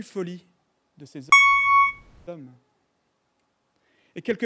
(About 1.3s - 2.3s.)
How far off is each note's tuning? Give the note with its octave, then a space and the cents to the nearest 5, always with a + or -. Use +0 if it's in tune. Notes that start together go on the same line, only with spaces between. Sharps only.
C#6 +5